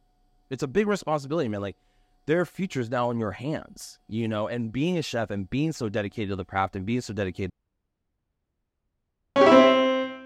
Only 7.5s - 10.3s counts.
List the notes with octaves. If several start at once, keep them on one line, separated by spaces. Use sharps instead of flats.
C#4
G4
E4
C4